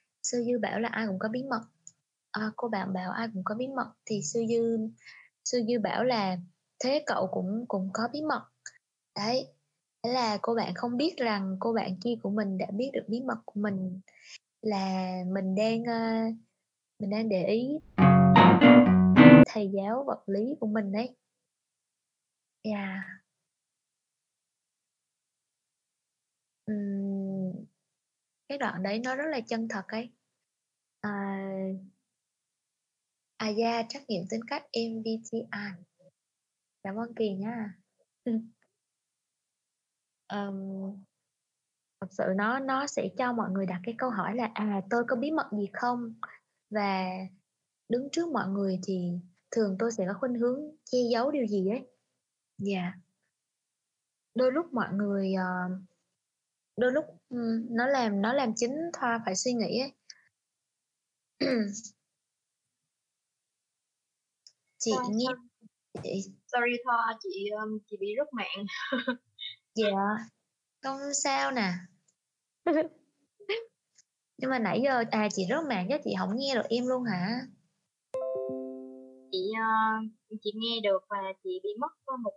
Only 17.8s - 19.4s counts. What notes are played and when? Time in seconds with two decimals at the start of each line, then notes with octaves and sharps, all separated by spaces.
17.98 F#2 C#3
18.36 G#2 F3 F#3 A#3 A#5
18.61 B2 A#3 D4
18.86 F#2
19.16 F2 C3 D#3 E3 B3 D4